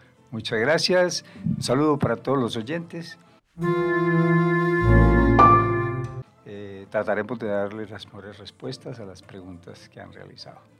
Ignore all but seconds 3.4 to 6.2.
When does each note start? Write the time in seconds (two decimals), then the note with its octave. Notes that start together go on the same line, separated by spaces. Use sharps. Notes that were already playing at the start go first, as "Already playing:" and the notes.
3.62 E3 F4
4.83 A1 A#3 C#4
5.39 C3 D6